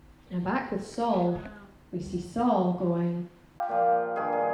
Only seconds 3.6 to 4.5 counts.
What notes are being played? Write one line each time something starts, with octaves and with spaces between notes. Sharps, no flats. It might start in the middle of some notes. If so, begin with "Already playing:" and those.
Already playing: F4 G4
A#2 F3
G2 D#3 G#4
G#4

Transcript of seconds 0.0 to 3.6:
Now, back with Saul, we see Saul going,